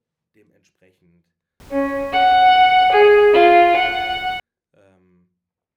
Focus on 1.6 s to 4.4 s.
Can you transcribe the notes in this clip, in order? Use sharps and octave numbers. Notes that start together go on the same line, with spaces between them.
C#4
F#5
G#4
F4
F#5